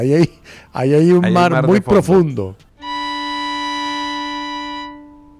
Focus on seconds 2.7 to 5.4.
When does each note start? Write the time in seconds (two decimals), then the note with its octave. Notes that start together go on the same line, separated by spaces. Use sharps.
2.83 D4 B5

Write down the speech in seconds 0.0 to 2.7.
Ahí hay, ahí hay un mar, muy profundo.